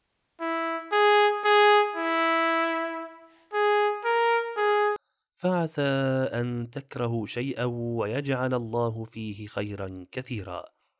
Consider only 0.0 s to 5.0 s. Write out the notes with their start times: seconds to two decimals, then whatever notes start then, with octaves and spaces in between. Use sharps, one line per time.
0.41 E4
0.92 G#4
1.45 G#4
1.96 E4
3.53 G#4
4.05 A#4
4.57 G#4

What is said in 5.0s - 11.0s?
فعسى أن تكرهوا شيئا ويجعل الله فيه خيرا كثيرا.